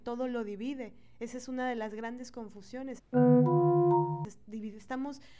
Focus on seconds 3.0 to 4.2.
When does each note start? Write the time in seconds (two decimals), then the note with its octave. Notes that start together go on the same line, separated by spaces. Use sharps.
3.14 D3 D#3 B3
3.46 F4 B5
3.91 A#5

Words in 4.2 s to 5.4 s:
estamos,